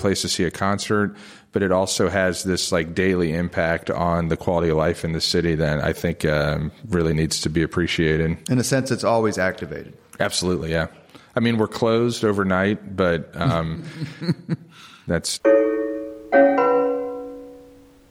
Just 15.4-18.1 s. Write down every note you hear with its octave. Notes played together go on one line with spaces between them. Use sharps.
D#4 E4 G#4 A4 C#5 C#6
C#4 E4 G#4 C#5 F5 F#5
B4 F#5 G#5 B5 C6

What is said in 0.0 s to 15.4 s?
place to see a concert, but it also has this like daily impact on the quality of life in the city that I think um, really needs to be appreciated. in a sense it's always activated. Absolutely, yeah. I mean, we're closed overnight, but um, that's